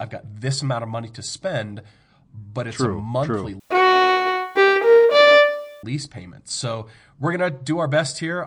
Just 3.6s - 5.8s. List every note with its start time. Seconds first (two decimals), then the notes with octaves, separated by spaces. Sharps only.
3.72 F#4
4.56 G4
4.84 A#4
5.12 D5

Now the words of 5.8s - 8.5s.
lease payment. So we're gonna do our best here.